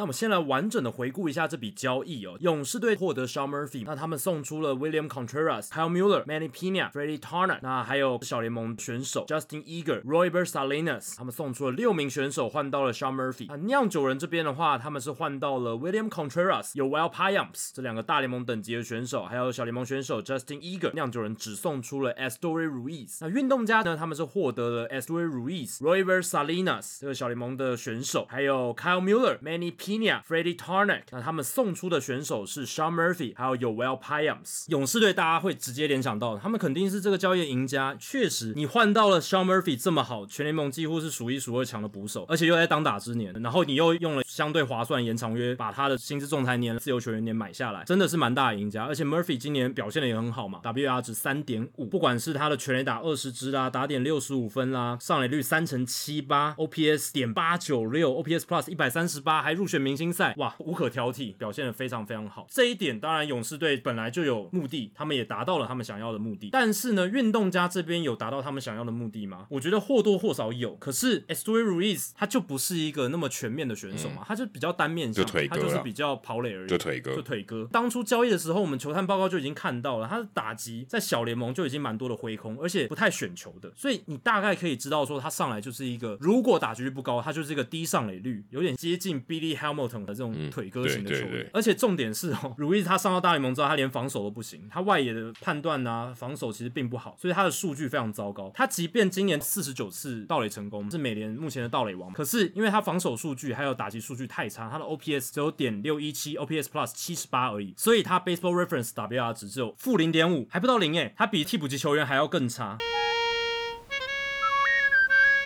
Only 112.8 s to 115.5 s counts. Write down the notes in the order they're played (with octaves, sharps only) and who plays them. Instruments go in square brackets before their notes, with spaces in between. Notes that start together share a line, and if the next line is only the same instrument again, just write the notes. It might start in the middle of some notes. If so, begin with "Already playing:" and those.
Already playing: [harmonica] A#4
[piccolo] G#5
A#5
[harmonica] C#5
C5
C#5
[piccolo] E6
C#6
A#6
G#6
G#6
G6
[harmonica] C#5 [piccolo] G6
[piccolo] G#6